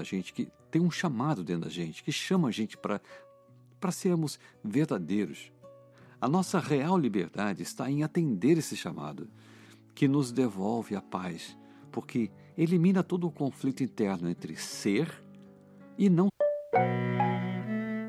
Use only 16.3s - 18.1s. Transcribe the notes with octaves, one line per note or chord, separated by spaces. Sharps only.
D5
B2 F#3 A#4 C5 F#5
G#5
A3